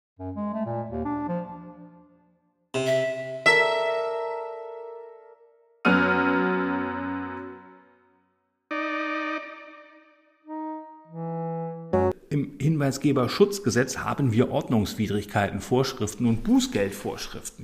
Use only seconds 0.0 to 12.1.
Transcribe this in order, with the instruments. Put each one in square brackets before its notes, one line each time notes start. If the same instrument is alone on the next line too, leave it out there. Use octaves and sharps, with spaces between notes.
[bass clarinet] F#2
G#3
A3
A#2
D#2
D4
F3
[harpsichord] C3
[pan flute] E5
[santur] A4 A#4 D5 [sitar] E5
[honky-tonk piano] F#2 F#3 B3 F#4 F6 D#7
[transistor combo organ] D#4 D5
[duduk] D#4
E3
[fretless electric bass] F#2 G#3 [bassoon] F#3 [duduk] C#4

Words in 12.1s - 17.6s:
im Hinweisgeberschutzgesetz haben wir Ordnungswidrigkeiten, Vorschriften und Bußgeldvorschriften.